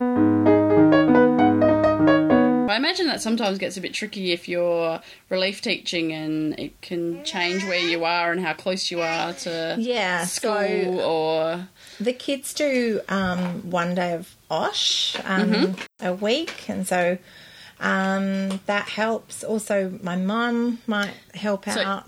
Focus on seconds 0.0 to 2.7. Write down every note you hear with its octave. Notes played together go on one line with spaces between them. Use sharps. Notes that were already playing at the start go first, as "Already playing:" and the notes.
Already playing: B3
G#2
D#4 G#4
G#4
D#3
C#5
B3
B4
G#2 F#5
D#5
D#4
D#5
D#3
C#5
B3 C#5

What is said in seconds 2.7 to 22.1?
I imagine that sometimes gets a bit tricky if you're relief teaching and it can change where you are and how close you are to Yeah, school so or the kids do um, one day of OSH um, Mm-hmm. a week, and so um, that helps. Also, my mum might help so out.